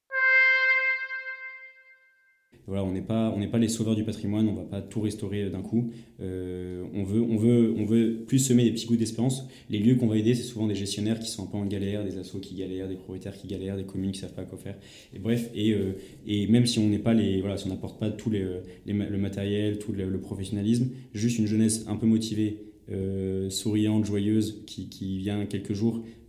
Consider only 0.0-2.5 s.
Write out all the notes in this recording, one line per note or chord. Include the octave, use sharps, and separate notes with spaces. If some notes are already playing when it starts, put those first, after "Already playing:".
C5